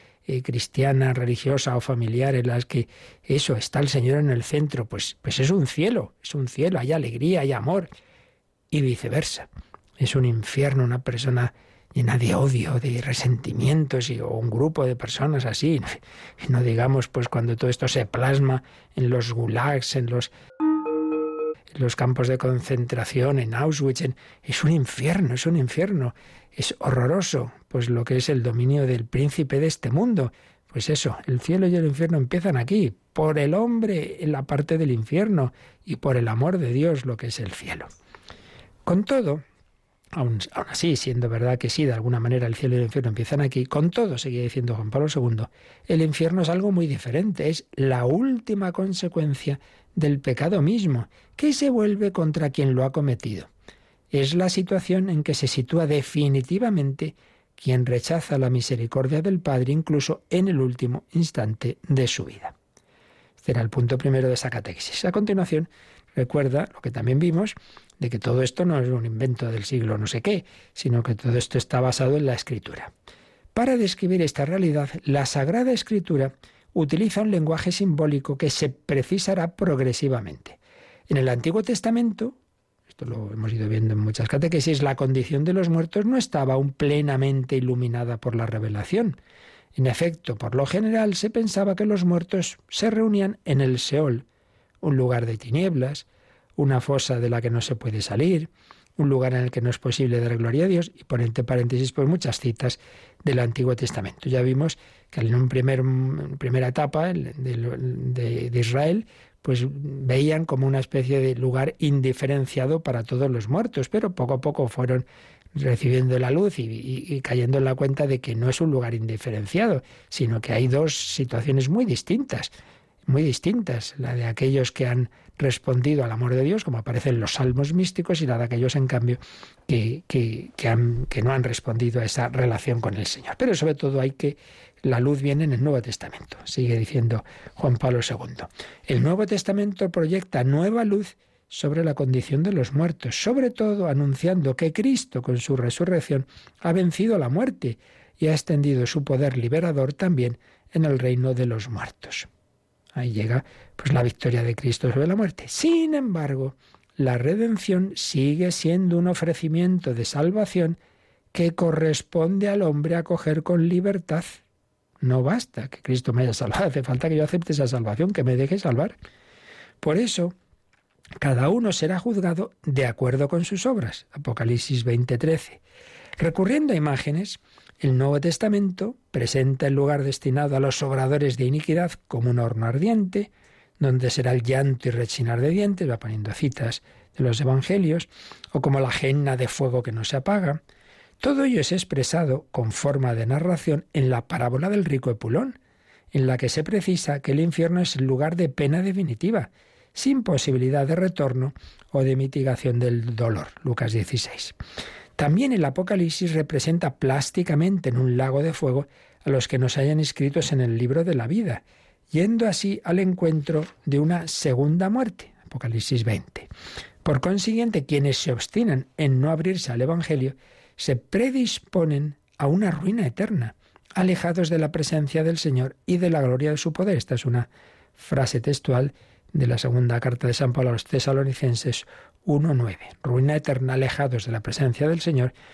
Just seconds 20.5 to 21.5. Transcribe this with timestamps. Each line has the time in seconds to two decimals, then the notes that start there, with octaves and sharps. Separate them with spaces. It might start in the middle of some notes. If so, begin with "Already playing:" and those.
Already playing: C5
20.60 D#4 D#6
20.86 A#4
21.12 A#4
21.39 A#4